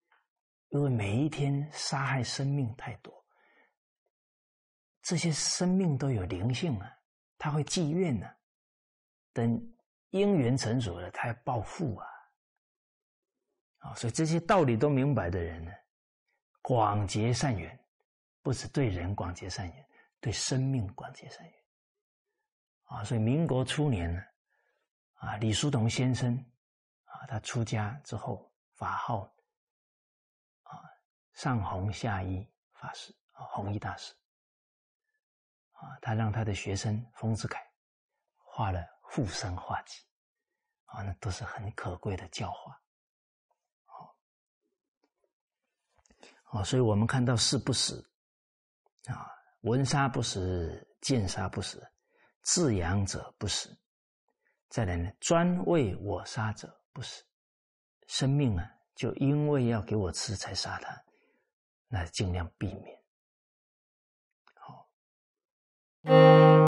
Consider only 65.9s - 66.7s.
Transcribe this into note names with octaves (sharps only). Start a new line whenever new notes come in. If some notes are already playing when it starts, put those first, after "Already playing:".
D#3 C4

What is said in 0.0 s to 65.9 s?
因为每一天杀害生命太多，这些生命都有灵性啊，他会积怨呢。等因缘成熟了，他要报复啊。啊，所以这些道理都明白的人呢，广结善缘，不止对人广结善缘，对生命广结善缘。啊，所以民国初年呢，啊，李叔同先生。啊，他出家之后，法号啊上弘下依法师啊，弘一大师啊，他让他的学生丰子恺画了护身画集啊，那都是很可贵的教化。好，哦，所以我们看到事不死啊，闻杀不死，见杀不死，自养者不死，再来呢，专为我杀者。不死，生命啊，就因为要给我吃才杀他，那尽量避免。好，